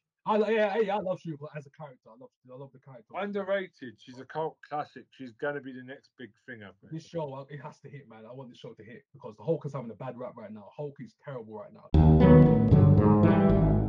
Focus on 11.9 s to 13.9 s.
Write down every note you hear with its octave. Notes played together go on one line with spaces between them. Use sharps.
D#2
D#3 F#3 B3
A1
G2 D3 F#3
G#2
E3 G3
G#1